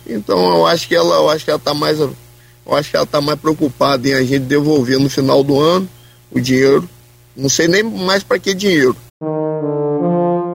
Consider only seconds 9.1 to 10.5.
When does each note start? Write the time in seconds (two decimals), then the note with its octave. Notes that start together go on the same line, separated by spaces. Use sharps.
9.22 D#3
9.61 D3
10.00 F3